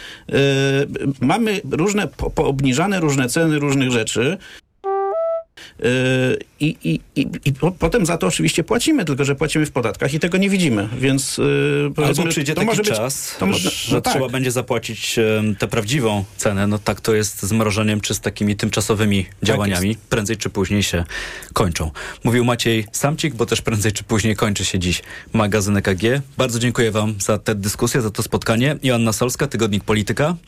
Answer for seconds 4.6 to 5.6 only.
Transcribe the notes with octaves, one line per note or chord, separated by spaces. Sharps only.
G4
E5